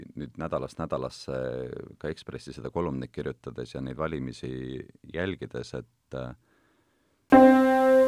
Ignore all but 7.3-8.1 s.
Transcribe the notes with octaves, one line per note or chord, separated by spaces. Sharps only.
C4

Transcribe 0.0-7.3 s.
nüüd nädalast nädalasse ka Ekspressi seda kolumnit kirjutades ja neid valimisi jälgides, et äh,